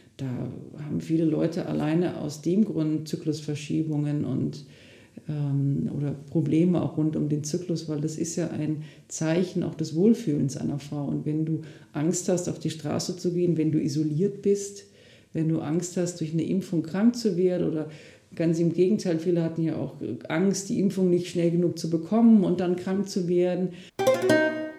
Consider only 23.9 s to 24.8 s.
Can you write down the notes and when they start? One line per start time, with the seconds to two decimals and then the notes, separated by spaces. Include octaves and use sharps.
23.99 G4
24.07 C5
24.14 F4
24.22 F#4
24.29 D#4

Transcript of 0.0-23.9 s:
da haben viele Leute alleine aus dem Grund Zyklusverschiebungen und oder Probleme auch rund um den Zyklus, weil das ist ja ein Zeichen auch des Wohlfühlens einer Frau. Und wenn du Angst hast, auf die Straße zu gehen, wenn du isoliert bist, wenn du Angst hast, durch eine Impfung krank zu werden oder ganz im Gegenteil, viele hatten ja auch Angst, die Impfung nicht schnell genug zu bekommen und dann krank zu werden.